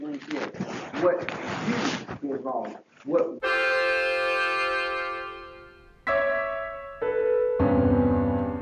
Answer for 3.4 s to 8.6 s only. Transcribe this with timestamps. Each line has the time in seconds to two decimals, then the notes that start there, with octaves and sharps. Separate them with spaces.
3.43 F4 G4 A4 C5
6.07 C#5 E5 D6 E6 G#6 B6
7.02 A4 B4
7.59 E2 G2 C3 B3 C#4